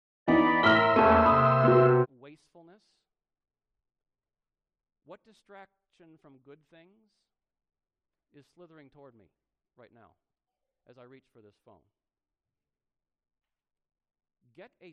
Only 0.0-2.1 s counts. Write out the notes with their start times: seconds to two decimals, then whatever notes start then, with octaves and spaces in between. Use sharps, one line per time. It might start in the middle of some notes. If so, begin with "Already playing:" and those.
0.28 E3 B3 D#4 D5 B5
0.63 A2 A#4 E5 C6 E6 F6 B6
0.96 E2 A3 A#3 C#4 A4 A5 D#7
1.26 C3 B5 D#6
1.64 B3 F#4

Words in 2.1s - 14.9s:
wastefulness, what distraction from good things is slithering toward me right now as I reach for this phone? Get a